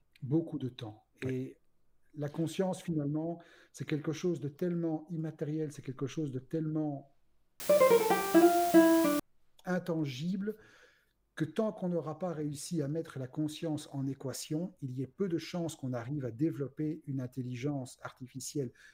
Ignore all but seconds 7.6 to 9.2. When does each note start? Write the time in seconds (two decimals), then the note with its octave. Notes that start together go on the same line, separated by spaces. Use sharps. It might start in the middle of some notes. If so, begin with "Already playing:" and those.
7.69 D5
7.80 C5
7.90 A#4
8.00 A4
8.10 G4
8.34 E4
8.41 F4
8.74 E4
9.04 D4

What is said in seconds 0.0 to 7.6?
beaucoup de temps. Et la conscience, finalement, c'est quelque chose de tellement immatériel, c'est quelque chose de tellement